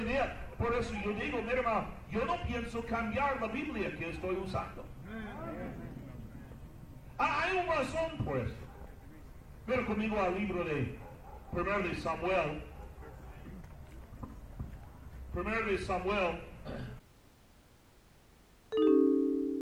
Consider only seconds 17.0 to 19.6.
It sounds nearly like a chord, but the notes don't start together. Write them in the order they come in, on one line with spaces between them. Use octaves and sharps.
A4 D#4 G4 C#4